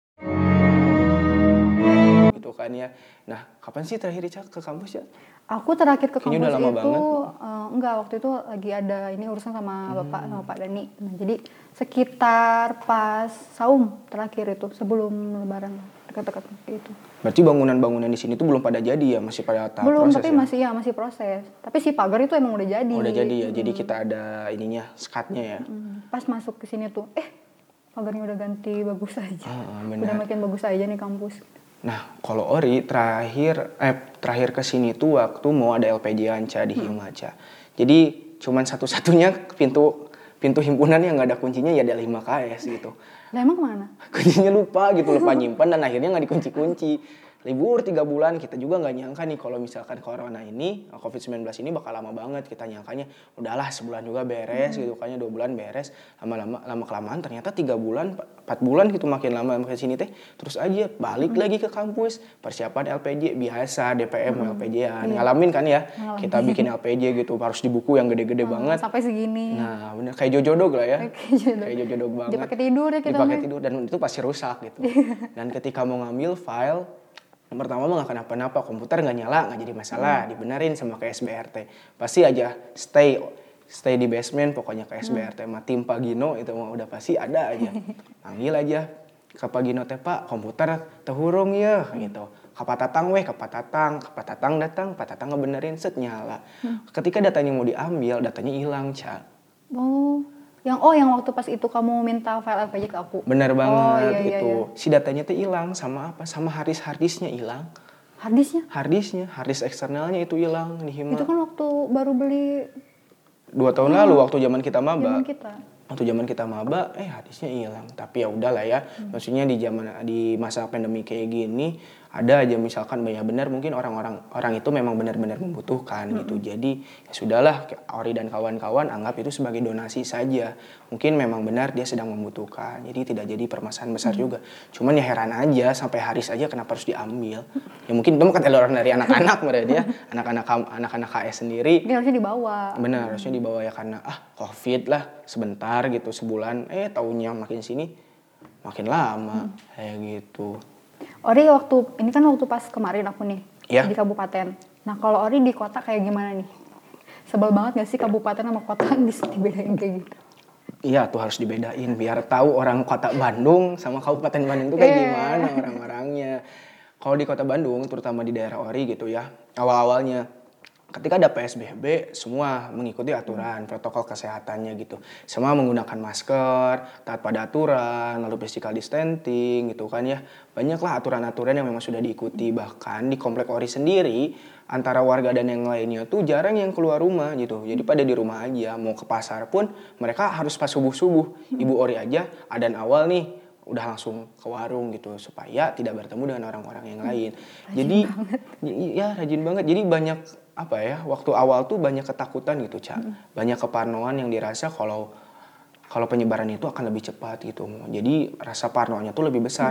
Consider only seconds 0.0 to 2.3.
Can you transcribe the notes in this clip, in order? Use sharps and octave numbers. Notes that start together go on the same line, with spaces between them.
F#2 C#3 F#3 A3 D#4
E2 B2 G#3
A2 E3 A3 E4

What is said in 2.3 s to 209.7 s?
gitu kan ya. Nah kapan sih terakhir Ica ke kampus ya Aku terakhir ke kampus udah lama itu eh, enggak waktu itu lagi ada ini urusan sama bapak sama Pak Dani. Nah, jadi sekitar pas saum terakhir itu sebelum lebaran dekat-dekat itu. berarti bangunan-bangunan di sini tuh belum pada jadi ya masih pada tahap belum proses tapi ya masih ya masih proses. Tapi si pagar itu emang udah jadi. Oh, udah jadi ya jadi kita ada ininya skatnya ya Hmm, Pas masuk ke sini tuh eh pagarnya udah ganti bagus aja. Ah, udah benar. makin bagus aja nih kampus. Nah, kalau Ori terakhir eh terakhir ke sini tuh waktu mau ada LPJ Anca di Hima Ca. Jadi cuman satu-satunya pintu pintu himpunan yang nggak ada kuncinya ya ada 5 KS gitu. Nah emang ke mana? Kuncinya lupa gitu, lupa nyimpan dan akhirnya nggak dikunci-kunci. Libur tiga bulan kita juga nggak nyangka nih kalau misalkan corona ini COVID-19 ini bakal lama banget. Kita nyangkanya udahlah sebulan juga beres gitu kayaknya dua bulan beres. Lama-lama lama kelamaan ternyata tiga bulan empat bulan gitu makin lama makin sini teh. Terus aja balik lagi ke kampus. Persiapan LPJ biasa DPM LPJ-an ngalamin kan ya kita bikin LPJ gitu harus di buku yang gede-gede banget. Sampai segini. nah bener kayak jojodog lah ya. Kayak jojodog banget. Dipakai tidur ya kita dipakai tidur dan itu pasti rusak gitu. Dan ketika mau ngambil file yang pertama mah gak kenapa-napa komputer nggak nyala nggak jadi masalah Hmm. dibenerin sama kayak SBRT pasti aja stay stay di basement pokoknya ke SBRT mah. Tim Pagino itu mah udah pasti ada aja. Panggil aja. Ke Pagino teh Pak komputer tehurung ya gitu. Pak Tatang weh, Pak Tatang, Pak Tatang datang, Pak Tatang ngebenerin set nyala. Ketika datanya mau diambil, datanya hilang, Ca. Oh, yang oh yang waktu pas itu kamu minta file LPG ke aku. Bener Oh, banget iya, iya, itu. Si datanya tuh hilang sama apa? Sama harddisk harddisknya hilang. Harddisknya? Harddisknya, harddisk eksternalnya itu hilang Hima. Itu kan waktu baru beli Dua tahun lalu waktu zaman kita maba. zaman kita. waktu zaman kita maba eh harddisknya hilang tapi ya udahlah ya maksudnya di zaman di masa pandemi kayak gini ada aja misalkan banyak benar mungkin orang-orang orang itu memang benar-benar membutuhkan gitu. Jadi ya sudahlah Ori dan kawan-kawan anggap itu sebagai donasi saja. Mungkin memang benar dia sedang membutuhkan. Jadi tidak jadi permasalahan besar juga. Cuman ya heran aja sampai haris aja kenapa harus diambil? Ya mungkin itu kan orang dari anak-anak mereka dia. Anak-anak anak-anak KS sendiri. Dia harusnya dibawa. Benar, harusnya dibawa ya karena ah covid lah sebentar gitu sebulan. Eh tahunnya makin sini makin lama. Kayak gitu. Ori waktu ini kan waktu pas kemarin aku nih Iya. di kabupaten. Nah kalau Ori di kota kayak gimana nih? Sebel banget gak sih kabupaten sama kota bisa dibedain kayak gitu? Iya tuh harus dibedain biar tahu orang kota Bandung sama kabupaten Bandung tuh kayak Iya. gimana orang-orangnya. Kalau di kota Bandung terutama di daerah Ori gitu ya awal-awalnya ketika ada PSBB semua mengikuti aturan protokol kesehatannya gitu. Semua menggunakan masker taat pada aturan lalu physical distancing gitu kan ya. Banyaklah aturan-aturan yang memang sudah diikuti. Bahkan di komplek Ori sendiri antara warga dan yang lainnya tuh jarang yang keluar rumah gitu. Jadi pada di rumah aja mau ke pasar pun mereka harus pas subuh subuh ibu Ori aja adan awal nih udah langsung ke warung gitu supaya tidak bertemu dengan orang-orang yang lain. Jadi y- ya rajin banget. Jadi banyak apa ya waktu awal tuh banyak ketakutan gitu cak, banyak keparnoan yang dirasa kalau kalau penyebaran itu akan lebih cepat gitu. Jadi rasa parnonya tuh lebih besar.